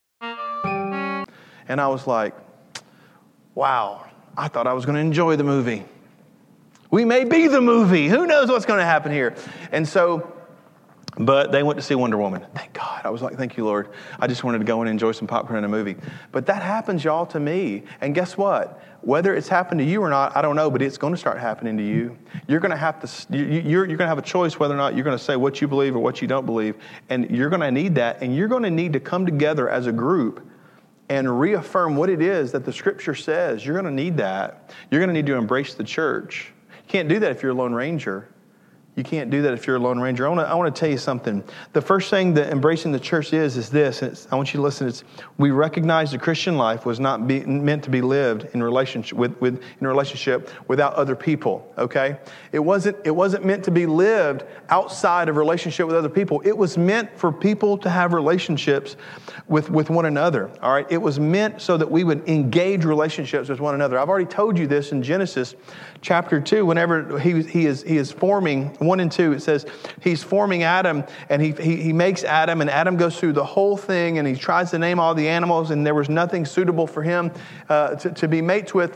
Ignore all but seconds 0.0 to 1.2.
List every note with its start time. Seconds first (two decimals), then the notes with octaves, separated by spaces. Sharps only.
0.22 A#3
0.38 D5
0.64 G3 D7 D#7
0.92 C#4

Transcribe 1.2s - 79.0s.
and I was like, wow, I thought I was going to enjoy the movie. We may be the movie. Who knows what's going to happen here? And so but they went to see Wonder Woman. Thank God. I was like, thank you, Lord. I just wanted to go and enjoy some popcorn in a movie. But that happens, y'all, to me. And guess what? Whether it's happened to you or not, I don't know, but it's going to start happening to you. You're going to have to, you're, you're going to have a choice whether or not you're going to say what you believe or what you don't believe. And you're going to need that. And you're going to need to come together as a group and reaffirm what it is that the scripture says. You're going to need that. You're going to need to embrace the church. You can't do that if you're a Lone Ranger. You can't do that if you're a Lone Ranger. I want to, I tell you something. The first thing that embracing the church is, is this. I want you to listen. It's we recognize the Christian life was not be, meant to be lived in relationship with, with in relationship without other people. Okay, it wasn't it wasn't meant to be lived outside of relationship with other people. It was meant for people to have relationships with with one another. All right, it was meant so that we would engage relationships with one another. I've already told you this in Genesis chapter two. Whenever he he is he is forming 1 and 2, it says he's forming Adam and he, he, he makes Adam, and Adam goes through the whole thing and he tries to name all the animals, and there was nothing suitable for him uh, to, to be mates with.